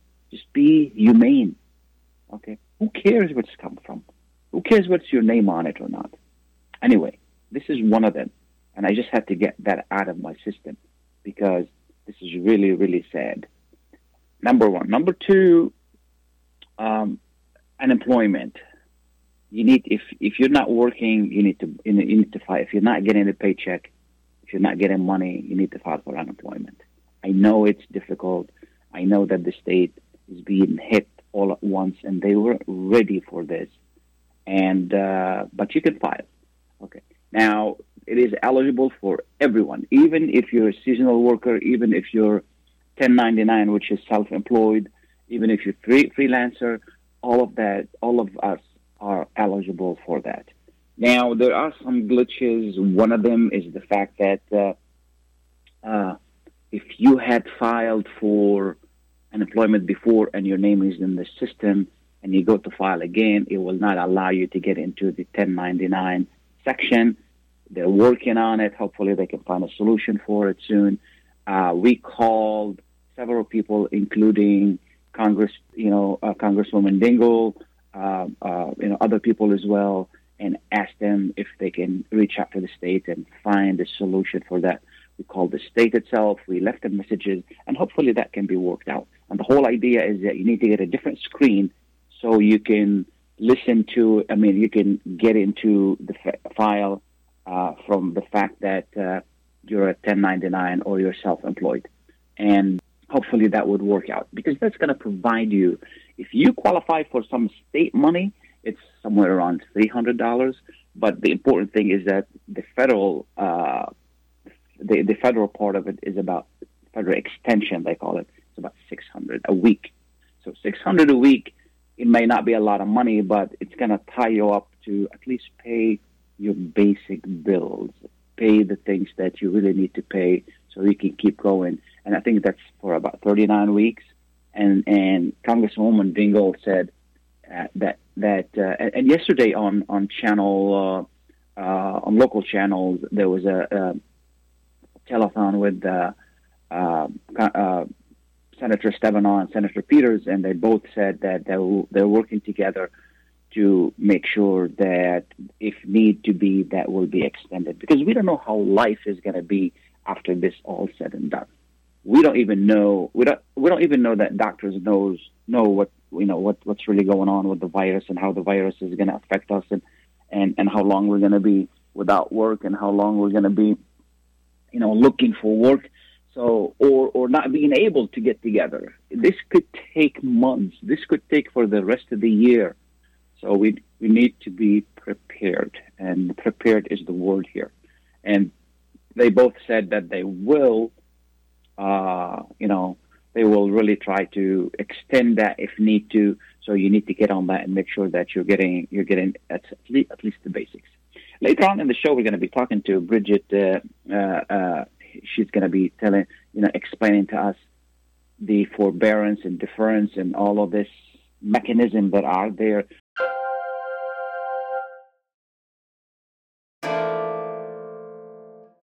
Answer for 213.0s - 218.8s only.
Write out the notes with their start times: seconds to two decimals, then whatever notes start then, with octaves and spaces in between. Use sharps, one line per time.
213.16 C5 F5 G5 F6 G6
216.83 E3 F3 A3 A#3 D4 D5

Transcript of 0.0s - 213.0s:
just be humane. Okay? Who cares where it's come from? Who cares what's your name on it or not? Anyway, this is one of them. And I just had to get that out of my system because this is really, really sad. Number one. Number two, um, unemployment. You need if if you're not working, you need to you need to file. If you're not getting a paycheck, if you're not getting money, you need to file for unemployment. I know it's difficult. I know that the state is being hit all at once, and they were ready for this. And uh, but you can file. Okay. Now it is eligible for everyone, even if you're a seasonal worker, even if you're 1099, which is self-employed, even if you're free, freelancer, all of that, all of us are eligible for that. Now, there are some glitches. One of them is the fact that uh, uh, if you had filed for unemployment before and your name is in the system and you go to file again, it will not allow you to get into the 1099 section. They're working on it. Hopefully, they can find a solution for it soon. Uh, we called several people, including Congress, you know, uh, Congresswoman Dingell, uh, uh, you know, other people as well, and asked them if they can reach out to the state and find a solution for that. We called the state itself. We left them messages, and hopefully that can be worked out. And the whole idea is that you need to get a different screen so you can listen to. I mean, you can get into the file uh, from the fact that uh, you're a 1099 or you're self-employed, and hopefully that would work out because that's going to provide you if you qualify for some state money it's somewhere around $300 but the important thing is that the federal uh, the, the federal part of it is about federal extension they call it about 600 a week so 600 a week it may not be a lot of money but it's going to tie you up to at least pay your basic bills pay the things that you really need to pay so you can keep going and I think that's for about 39 weeks. And and Congresswoman Dingell said uh, that that uh, and, and, yesterday on on channel uh, uh on local channels there was a, a telethon with uh, uh, Senator Stabenow and Senator Peters, and they both said that they're, they're working together to make sure that if need to be, that will be extended. Because we don't know how life is going to be after this all said and done. We don't even know we don't we don't even know that doctors knows know what you know what what's really going on with the virus and how the virus is going to affect us and and and how long we're going to be without work and how long we're going to be you know looking for work so or or not being able to get together this could take months this could take for the rest of the year so we we need to be prepared and prepared is the word here and they both said that they will uh, you know, they will really try to extend that if need to. So you need to get on that and make sure that you're getting you're getting at least, at least the basics. Later on in the show, we're going to be talking to Bridget. Uh, uh, uh, she's going to be telling, you know, explaining to us the forbearance and deference and all of this mechanism that are there